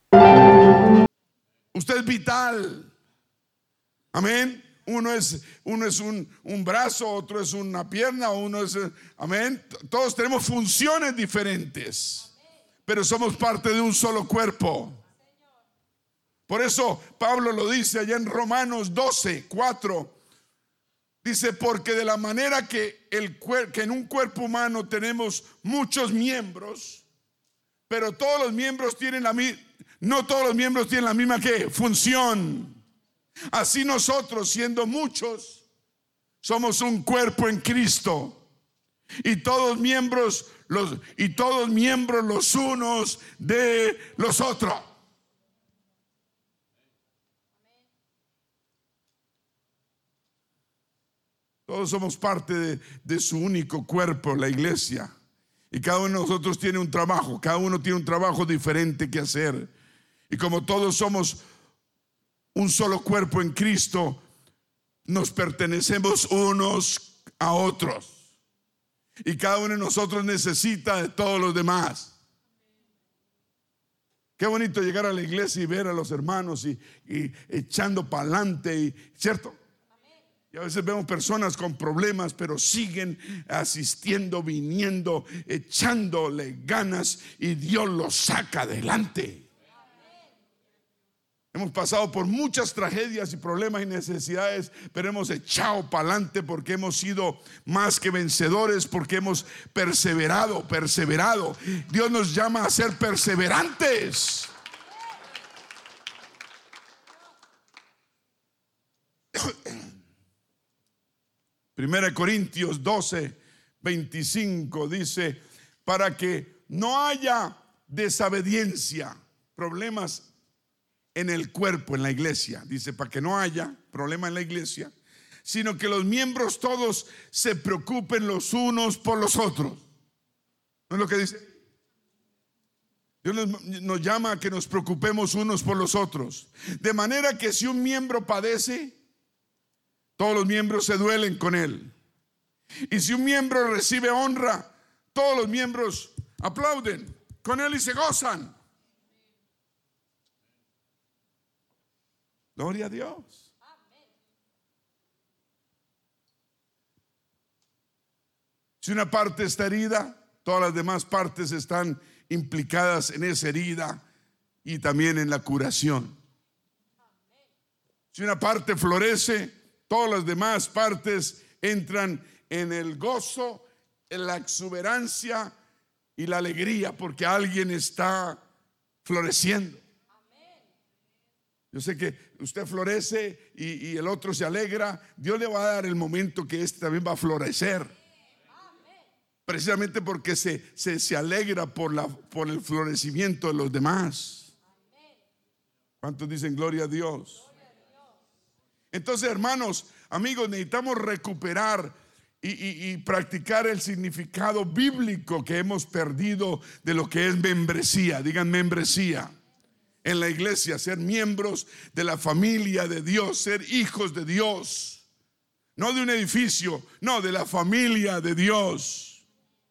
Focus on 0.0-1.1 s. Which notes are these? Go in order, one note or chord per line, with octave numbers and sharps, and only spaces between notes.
G3 F5
A5
G5
C3
A5
G3
G3
A3